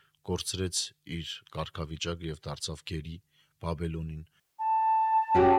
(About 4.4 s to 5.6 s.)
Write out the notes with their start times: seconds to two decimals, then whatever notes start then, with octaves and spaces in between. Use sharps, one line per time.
4.59 A5
5.34 C#4 F#4 G4